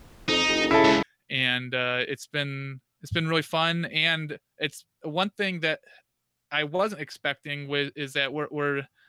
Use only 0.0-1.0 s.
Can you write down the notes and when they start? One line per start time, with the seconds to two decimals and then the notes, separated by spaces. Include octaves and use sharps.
0.28 F2 D#4
0.48 F#1
0.71 C#3 E4 A4
0.84 C#2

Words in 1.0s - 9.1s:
And uh, it's been it's been really fun. And it's one thing that i wasn't expecting with is that we're, we're